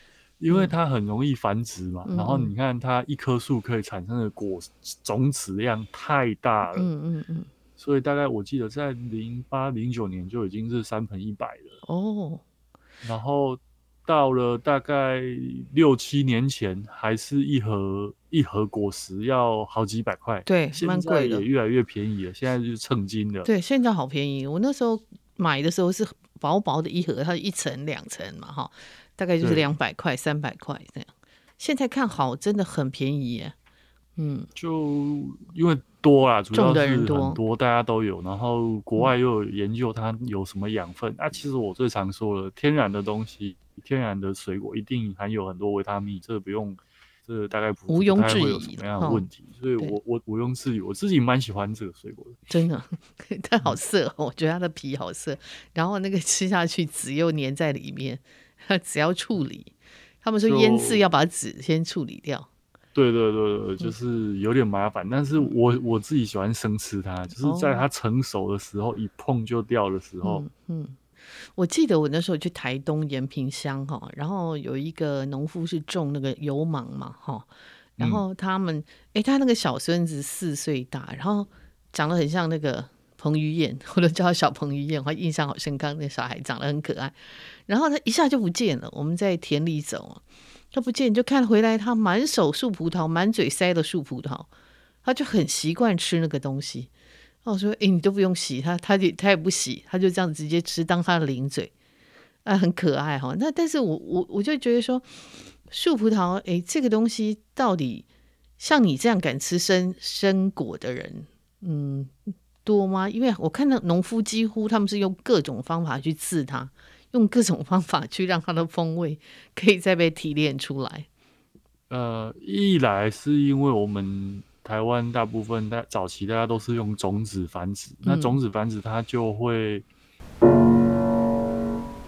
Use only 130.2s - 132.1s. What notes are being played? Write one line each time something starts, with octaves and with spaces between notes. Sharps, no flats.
F#1 A#2 F4